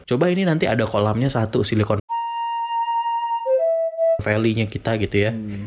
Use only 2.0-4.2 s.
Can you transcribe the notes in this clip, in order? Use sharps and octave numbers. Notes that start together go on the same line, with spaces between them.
A#5
C5
E5
E5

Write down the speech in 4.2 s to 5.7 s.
Valley-nya kita gitu ya.